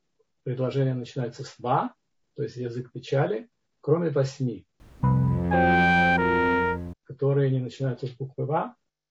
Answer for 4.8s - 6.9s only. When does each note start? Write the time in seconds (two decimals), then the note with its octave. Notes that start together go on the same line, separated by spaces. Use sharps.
5.03 C2 F2 B4
5.53 F3 F#3 C4 G5
6.18 A#4